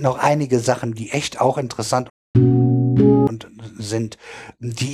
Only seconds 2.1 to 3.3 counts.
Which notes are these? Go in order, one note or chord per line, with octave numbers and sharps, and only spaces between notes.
B2 A#3 C#4 F#4
G#3 C#4 G#4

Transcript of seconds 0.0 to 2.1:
noch einige Sachen, die echt auch interessant